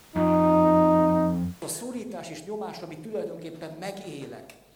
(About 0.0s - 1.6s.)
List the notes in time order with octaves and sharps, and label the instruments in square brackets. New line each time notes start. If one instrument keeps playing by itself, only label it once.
[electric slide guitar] F2 [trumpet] D#4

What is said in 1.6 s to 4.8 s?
a szorítás és nyomás, amit tulajdonképpen megélek,